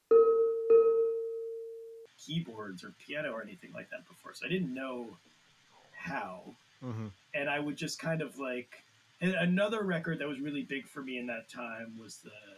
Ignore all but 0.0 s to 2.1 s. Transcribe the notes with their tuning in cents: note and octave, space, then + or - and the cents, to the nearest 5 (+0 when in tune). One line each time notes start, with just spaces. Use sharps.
A#4 -40
A#4 -40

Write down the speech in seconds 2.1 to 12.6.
keyboards or piano or anything like that before, so I didn't know how hmm and I would just kind of like. And another record that was really big for me in that time was the